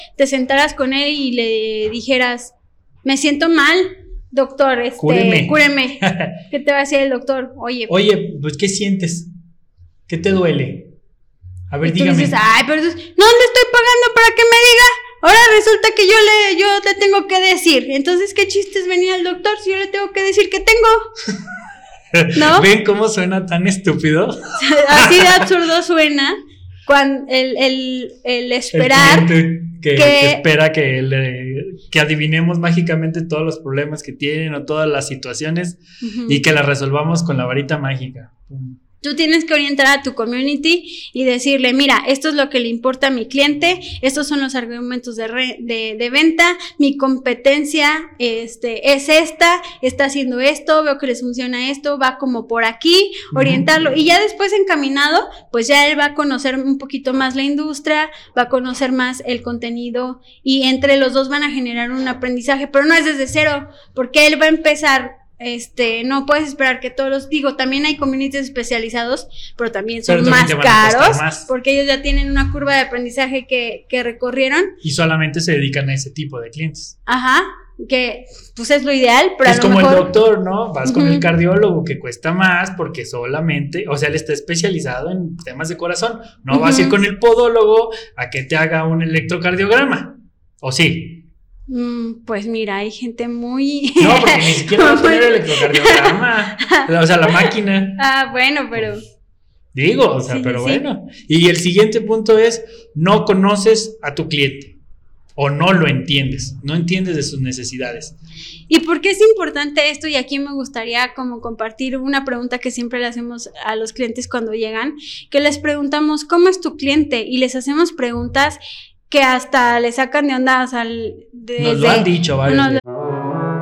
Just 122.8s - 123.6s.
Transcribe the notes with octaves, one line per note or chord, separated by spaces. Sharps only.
B2
D3
C#3
C#3
E3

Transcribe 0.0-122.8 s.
te sentaras con él y le dijeras, me siento mal, doctor, este, Cúreme. cúreme. ¿Qué te va a decir el doctor? Oye, Oye, pues ¿qué sientes? ¿Qué te duele? A ver, y tú dígame. dices, ay, pero no le estoy pagando para que me diga. Ahora resulta que yo le, yo le tengo que decir. Entonces, ¿qué chiste es venir al doctor si yo le tengo que decir que tengo? ¿no? ¿Ven cómo suena tan estúpido? Así de absurdo suena cuando el, el, el El esperar. cliente que, que- que espera que, le- que adivinemos mágicamente todos los problemas que tienen o todas las situaciones Ujú. y que las resolvamos con la varita mágica. Pum. Tú tienes que orientar a tu community y decirle, mira, esto es lo que le importa a mi cliente, estos son los argumentos de, re- de, de venta, mi competencia este, es esta, está haciendo esto, veo que les funciona esto, va como por aquí, orientarlo. Y ya después encaminado, pues ya él va a conocer un poquito más la industria, va a conocer más el contenido y entre los dos van a generar un aprendizaje, pero no es desde cero, porque él va a empezar este, no puedes esperar que todos los, digo, también hay communities especializados, pero también son Pero también más caros, más. porque ellos ya tienen una curva de aprendizaje que, que recorrieron, Y solamente se dedican a ese tipo de clientes. ajá, que pues es lo ideal, pero es a lo como mejor, el doctor, ¿no? Vas con el cardiólogo que cuesta más porque solamente, o sea, él está especializado en temas de corazón. No vas a ir con el podólogo a que te haga un electrocardiograma. ¿O sí? Mm, pues mira, hay gente muy... No, porque ni siquiera va a tener electrocardiograma. O sea, la máquina. ah, bueno, pero... Digo, o sea, Sí, pero sí. bueno. Y el siguiente punto es, no conoces a tu cliente o no lo entiendes, no entiendes de sus necesidades. ¿Y por qué es importante esto? Y aquí me gustaría como compartir una pregunta que siempre le hacemos a los clientes cuando llegan, que les preguntamos, ¿cómo es tu cliente? Y les hacemos preguntas que hasta le sacan de onda, o sea, Nos lo han dicho varias Nos lo